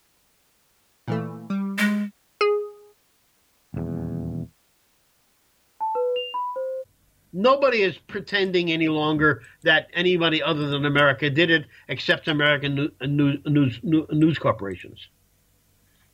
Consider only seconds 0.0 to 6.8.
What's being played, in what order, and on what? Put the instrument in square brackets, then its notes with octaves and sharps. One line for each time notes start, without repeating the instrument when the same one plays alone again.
[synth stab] A#2 E3 A3
G3
[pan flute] G#3
[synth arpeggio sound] G#4
[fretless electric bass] D#1 E2
[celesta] A5
B4
F7
B5
C5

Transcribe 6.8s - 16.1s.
Nobody is pretending any longer that anybody other than America did it, except American uh, news, uh, news, uh, news corporations.